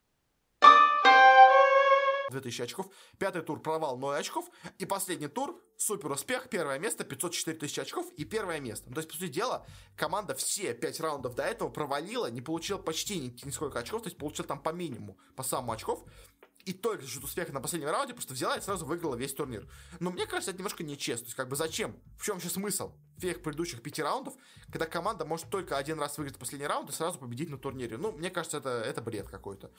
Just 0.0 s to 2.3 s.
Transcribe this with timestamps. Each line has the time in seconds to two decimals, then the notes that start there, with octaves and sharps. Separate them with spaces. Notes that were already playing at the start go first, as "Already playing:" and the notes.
0.62 D5 D6 D#6
1.05 C5 G5
1.51 C#5